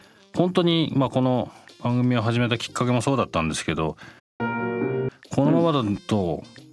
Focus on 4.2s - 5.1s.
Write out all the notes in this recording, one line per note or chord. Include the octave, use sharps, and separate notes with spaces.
A#2 A#4
F#3
C3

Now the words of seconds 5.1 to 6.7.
このままだと